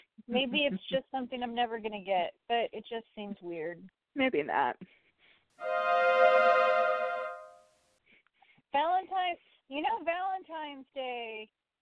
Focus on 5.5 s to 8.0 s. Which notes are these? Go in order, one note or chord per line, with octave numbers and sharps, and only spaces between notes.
C5 D#5 F5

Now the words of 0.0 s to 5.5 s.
maybe it's just something I'm never gonna get. But it just seems weird. Maybe not.